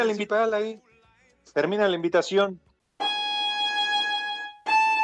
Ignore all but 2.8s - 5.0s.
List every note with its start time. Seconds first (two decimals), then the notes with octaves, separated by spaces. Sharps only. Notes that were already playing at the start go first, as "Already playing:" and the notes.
3.00 G#5
4.66 A5